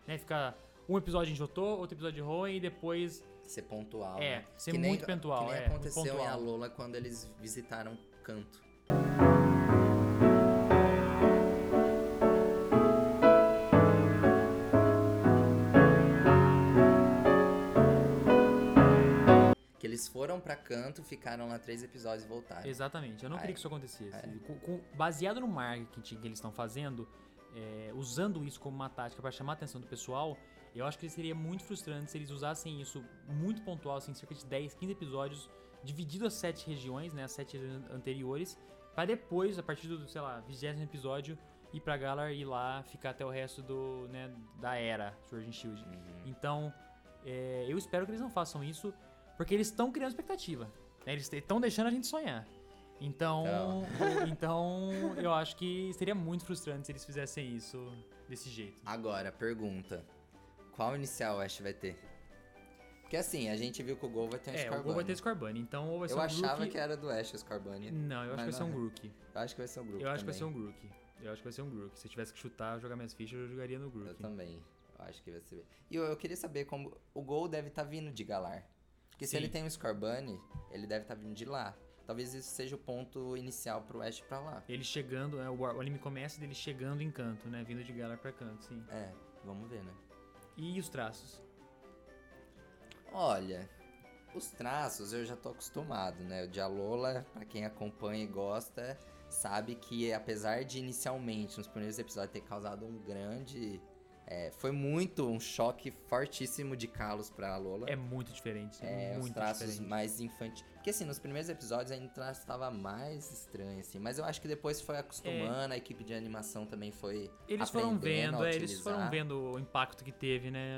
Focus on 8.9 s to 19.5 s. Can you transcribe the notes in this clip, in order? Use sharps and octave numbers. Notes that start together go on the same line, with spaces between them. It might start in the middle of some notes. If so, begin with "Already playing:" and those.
Already playing: C#3 E3 G#3 D4 F#4
F#2 C#3 E3 B3
G#2 F#3 B3
B2 F#3 A3 E4
E2 B2 F#3
F#3 A3 D4
A3 D4 F#4
F#3 A3 D4 A4 C#5
B2 A3 E4 G#4
A3 E4 B4 E5
G#2 E3 G#3 D4 A4
A3 C#4 F#4
G#2 G#3 C#4 E4
G#2 E3 B3 F#4
E2 C#3 E3 A3 C#4
F#2 C#3 F#3
B2 F#3 C#4 E4
F#3 C#4 G#4 D5
E2 C#3 F#3 A3 D4
G#3 B3 D4 F#4 B4
E2 C#3 E3 G#3
G#2 F#3 B3 F#4 C#5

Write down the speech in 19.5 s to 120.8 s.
Que eles foram pra Canto, ficaram lá três episódios e voltaram. Exatamente, eu não Ai, queria que isso acontecesse. é. Com- com- baseado no marketing que eles estão fazendo, é, usando isso como uma tática para chamar a atenção do pessoal, eu acho que seria muito frustrante se eles usassem isso muito pontual, assim, cerca de 10, 15 episódios, dividido as sete regiões, né, as sete an- anteriores, para depois, a partir do, sei lá, 20 episódio, ir pra Galar e ir lá ficar até o resto do, né, da era Sword and Shield. Uhum. Então, é, eu espero que eles não façam isso, porque eles estão criando expectativa. né? Eles estão deixando a gente sonhar. Então, então, eu acho que seria muito frustrante se eles fizessem isso desse jeito. Agora, pergunta. Qual inicial o Ash vai ter? Porque assim, a gente viu que o Gol vai ter um É, o Scorbunny. Gol vai ter Scorbunny, então ou vai ser Eu um achava Grookey... que era do Ash o Scorbunny. Não, eu acho que vai ser um é. Grookey. Eu acho que vai ser um grupo Eu acho que vai ser também. um Grookey. Eu acho que vai ser um Grookey. Se eu tivesse que chutar, jogar minhas fichas, eu jogaria no Eu Grookey. também. Eu acho que vai ser. E eu, eu queria saber como. O Gol deve estar vindo de Galar. Porque se Sim. ele tem um Scorbunny, ele deve estar vindo de lá. Talvez isso seja o ponto inicial pro Ash pra lá. Ele chegando, o o anime começa dele chegando em canto, né? Vindo de Galar pra canto, sim. É, vamos ver, né? E os traços? Olha, os traços eu já tô acostumado, né? O de Alola, pra quem acompanha e gosta, sabe que apesar de inicialmente, nos primeiros episódios, ter causado um grande. É, foi muito um choque fortíssimo de Kalos pra Alola. É muito diferente. É, os muito traços diferente. mais infantis. Porque assim, nos primeiros episódios ainda o traço tava mais estranho, assim. Mas eu acho que depois foi acostumando, a equipe de animação também foi. Eles foram vendo, é, eles foram vendo o impacto que teve, né?